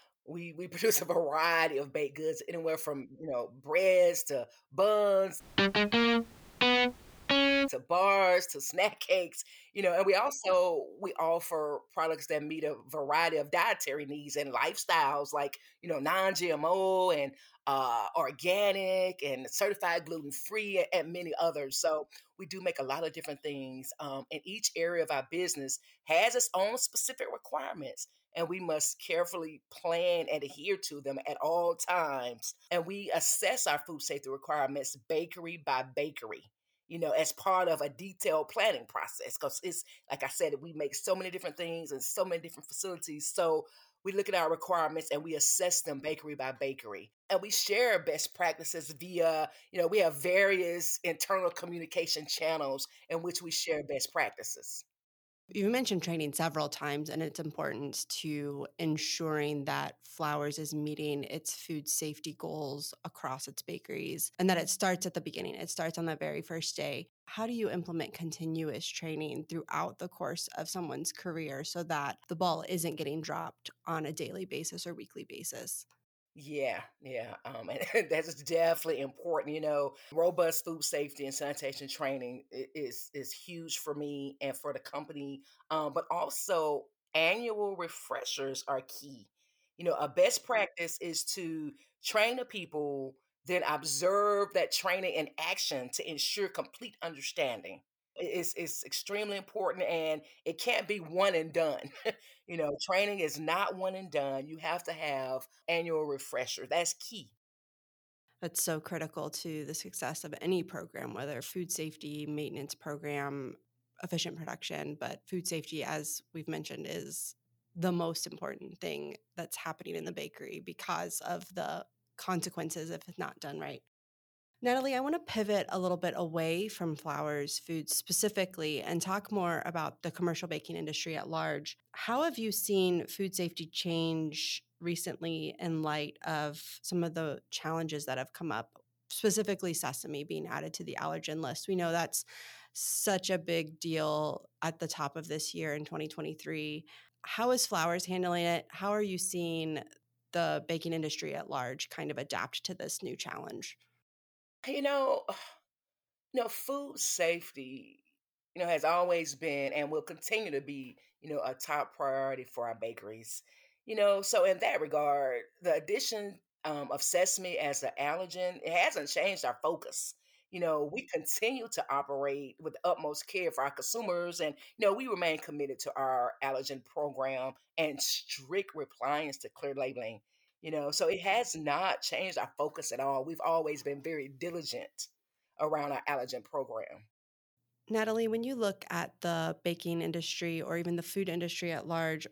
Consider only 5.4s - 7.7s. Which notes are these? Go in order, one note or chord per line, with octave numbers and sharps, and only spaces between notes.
G3
G#3
A#3
B3
C#4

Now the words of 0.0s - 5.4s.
we we produce a variety of baked goods, anywhere from you know breads to buns